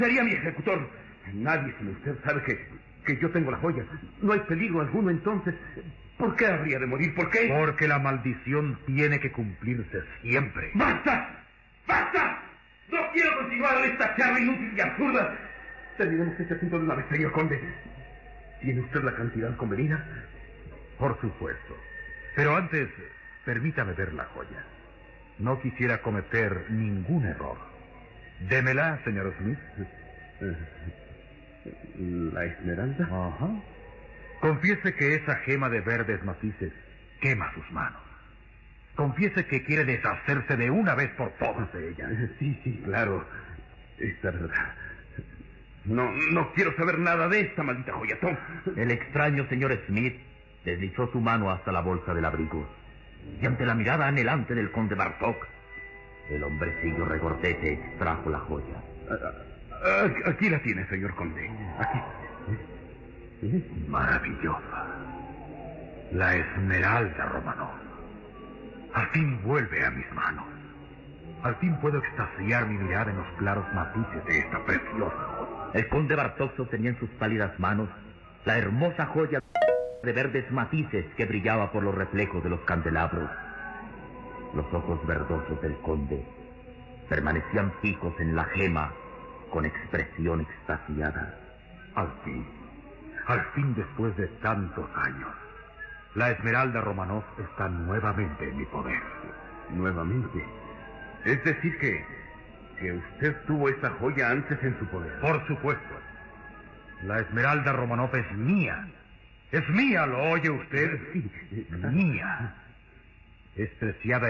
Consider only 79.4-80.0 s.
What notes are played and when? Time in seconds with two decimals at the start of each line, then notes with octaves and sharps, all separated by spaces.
79.55 F5
79.62 D#5
79.68 B4